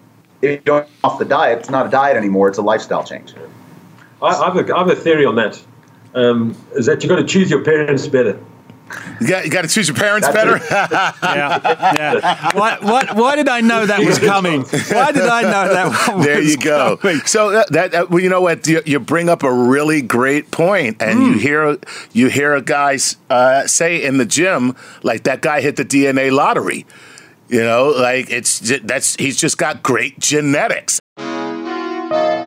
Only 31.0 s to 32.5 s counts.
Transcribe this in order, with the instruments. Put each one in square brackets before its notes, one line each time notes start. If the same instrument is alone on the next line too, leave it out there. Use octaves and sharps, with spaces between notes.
[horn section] C#3 G#3 [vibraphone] B3 E4
[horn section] F4 F#4
[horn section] B2 F#3 A4 [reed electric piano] D#5 [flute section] F5